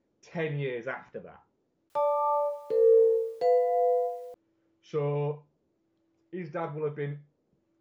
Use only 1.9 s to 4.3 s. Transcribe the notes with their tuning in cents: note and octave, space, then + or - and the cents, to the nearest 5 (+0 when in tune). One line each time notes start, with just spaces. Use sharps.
D5 -15 A5 +0 D6 +10
A4 +45 C5 -35
B4 +15 F5 +0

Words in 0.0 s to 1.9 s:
ten years after that.